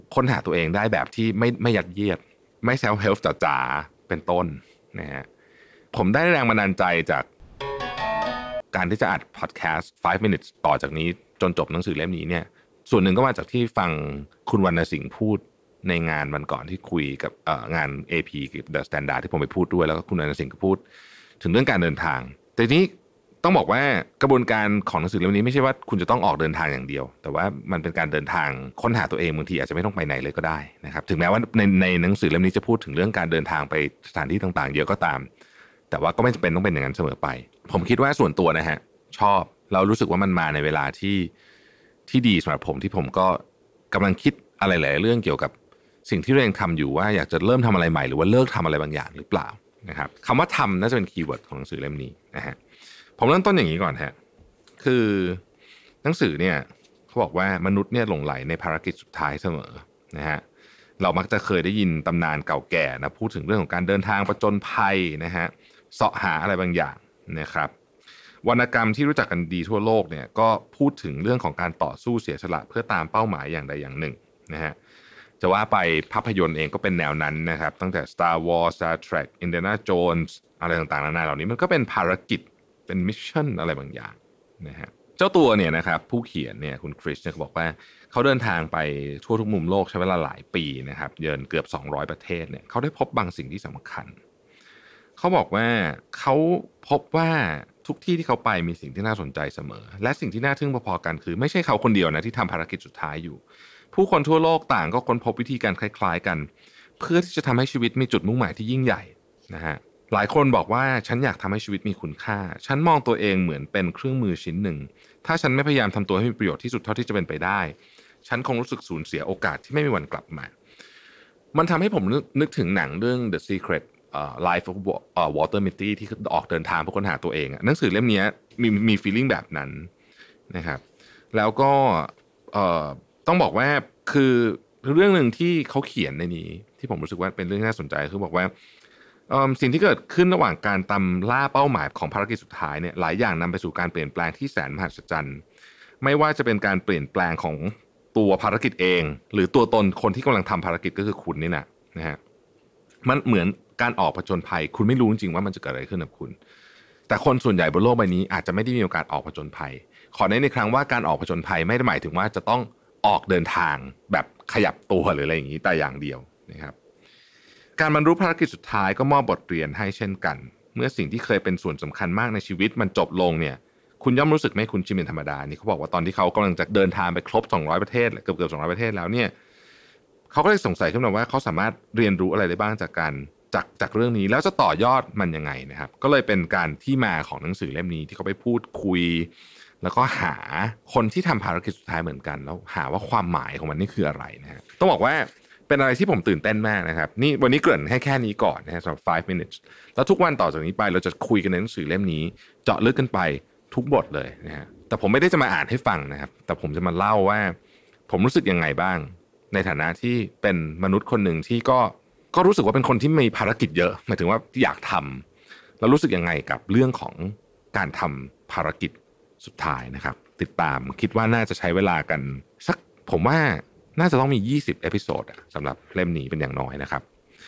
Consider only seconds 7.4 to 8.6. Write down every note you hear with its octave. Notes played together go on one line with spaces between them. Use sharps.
C#3
B3 C#5
D#3 A3
B3 D#5